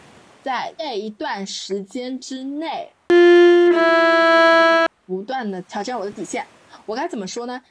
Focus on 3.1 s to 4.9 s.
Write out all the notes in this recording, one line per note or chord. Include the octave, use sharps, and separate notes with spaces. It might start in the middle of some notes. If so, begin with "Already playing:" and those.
Already playing: F4
E4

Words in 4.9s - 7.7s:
不断的挑战我的底线。我该怎么说呢？